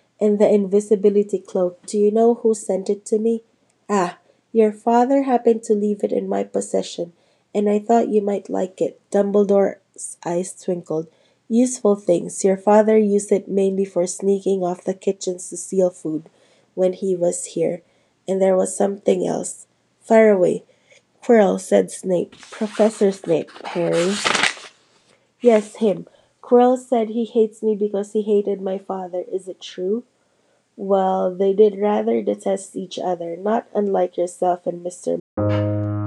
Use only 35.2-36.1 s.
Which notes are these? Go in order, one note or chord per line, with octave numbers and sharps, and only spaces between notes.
G#2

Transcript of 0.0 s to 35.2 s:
"And the invisibility cloak, do you know who sent it to me? Ah, your father happened to leave it in my possession, and I thought you might like it. Dumbledore's eyes twinkled. Useful things. Your father used it mainly for sneaking off the kitchens to steal food when he was here. And there was something else. Fire away. Quirrell, said Snape. Professor Snape, Harry. Yes, him. Quirrell said he hates me because he hated my father. Is it true? Well, they did rather detest each other, not unlike yourself and Mr.